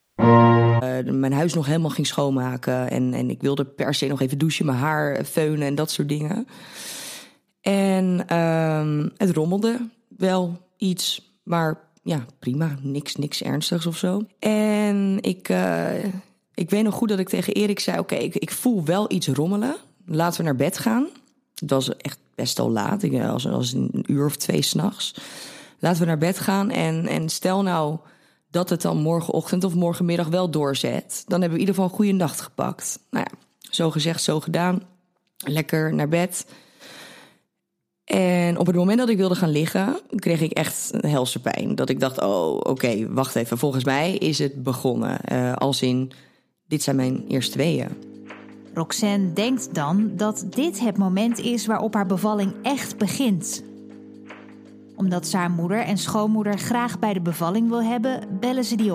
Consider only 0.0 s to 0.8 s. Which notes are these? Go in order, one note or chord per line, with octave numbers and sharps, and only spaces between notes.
A#2 A#4